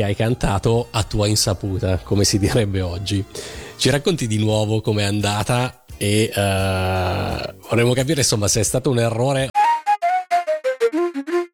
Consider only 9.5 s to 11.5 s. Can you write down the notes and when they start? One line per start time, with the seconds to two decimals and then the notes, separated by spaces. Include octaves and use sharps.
9.56 G#5
9.65 A#5
9.87 G#5
10.02 F5
10.09 F#5
10.31 F5
10.47 D#5
10.64 C5
10.81 A#4
10.93 D#4
10.98 F4
11.14 C#4
11.27 D#4
11.31 F4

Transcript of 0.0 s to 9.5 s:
hai cantato a tua insaputa, come si direbbe oggi. Ci racconti di nuovo com'è andata e eh, vorremmo capire insomma se è stato un errore